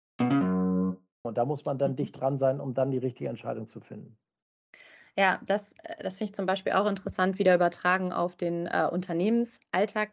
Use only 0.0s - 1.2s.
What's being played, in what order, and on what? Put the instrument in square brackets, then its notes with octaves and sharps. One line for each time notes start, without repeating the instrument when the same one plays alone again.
[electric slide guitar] B2
C#3
F#2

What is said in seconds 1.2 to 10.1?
Und da muss man dann mhm. dicht dran sein, um dann die richtige Entscheidung zu finden. Ja, das, das finde ich zum Beispiel auch interessant, wieder übertragen auf den äh, Unternehmensalltag,